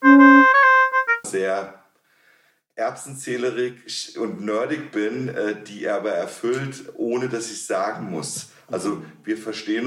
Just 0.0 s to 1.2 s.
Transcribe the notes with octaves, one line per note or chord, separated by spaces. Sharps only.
C#4 C5
C5
C#5
C5
C5
A#4